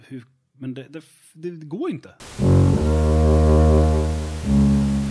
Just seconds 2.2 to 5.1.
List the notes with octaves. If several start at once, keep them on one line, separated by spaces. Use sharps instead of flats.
F#1
D#2
C#2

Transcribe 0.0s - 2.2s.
hur, men det, det, det, går inte.